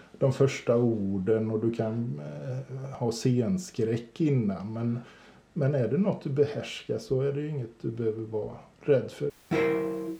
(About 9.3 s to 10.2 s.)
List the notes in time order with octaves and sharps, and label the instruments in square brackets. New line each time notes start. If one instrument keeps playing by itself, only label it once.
[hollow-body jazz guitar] F#3 E4 A#4 C5